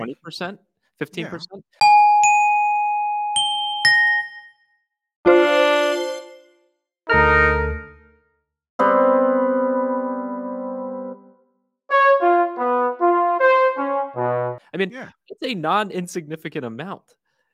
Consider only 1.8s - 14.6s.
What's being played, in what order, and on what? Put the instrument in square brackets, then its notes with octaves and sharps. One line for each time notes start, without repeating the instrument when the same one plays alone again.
[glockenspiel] G#5
D#7
G7
A#6
[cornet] D4 [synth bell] F4 C5
[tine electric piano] D2 A4 F6 [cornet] D#4 [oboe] A#4
[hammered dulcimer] G3 B3 C4
[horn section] C#5
F4
B3
F4
C5
C#4
B2